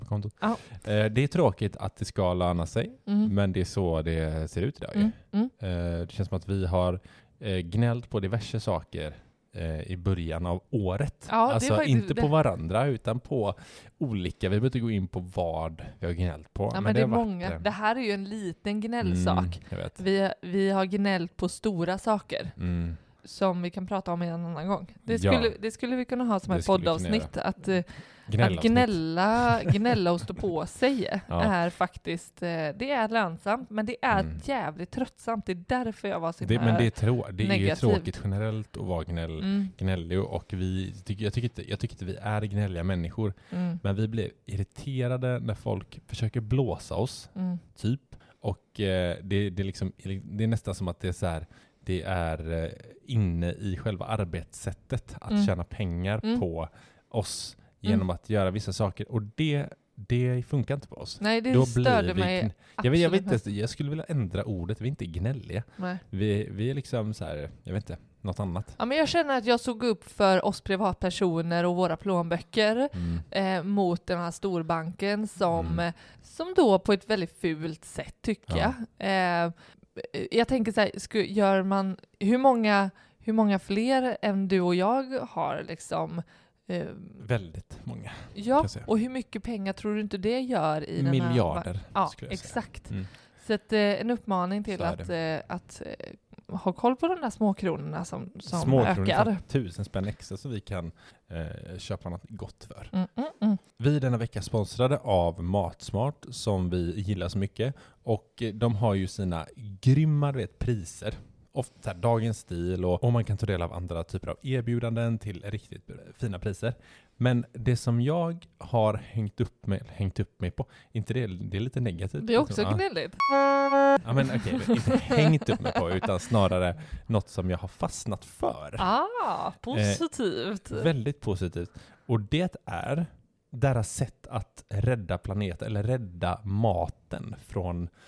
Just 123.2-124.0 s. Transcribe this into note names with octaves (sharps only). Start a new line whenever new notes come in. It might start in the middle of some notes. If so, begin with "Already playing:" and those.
Already playing: C#6
C#4
C#4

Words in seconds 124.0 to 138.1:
Ja men okej, inte hängt upp mig på utan snarare något som jag har fastnat för. Ah, positivt. Väldigt positivt. Och det är deras sätt att rädda planeten, eller rädda maten från